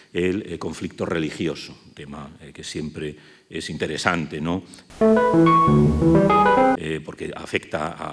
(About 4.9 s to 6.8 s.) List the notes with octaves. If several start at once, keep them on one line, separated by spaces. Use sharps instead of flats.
A3
B4
E3
C#6
D2
D#2
E3
G3
G#4
B4
C4